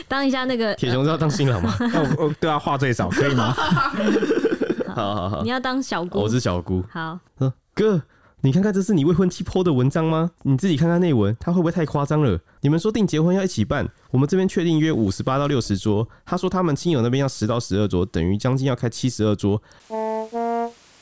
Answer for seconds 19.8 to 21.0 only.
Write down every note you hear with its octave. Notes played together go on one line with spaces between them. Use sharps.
A3
A#3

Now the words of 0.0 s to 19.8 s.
当一下那个铁熊是要当新郎吗？那 我我对他话最少，可以吗？好好好，你要当小姑，我是小姑。好，哥。你看看这是你未婚妻 po 的文章吗？你自己看看内文，他会不会太夸张了？你们说定结婚要一起办，我们这边确定约五十八到六十桌，他说他们亲友那边要十到十二桌，等于将近要开七十二桌。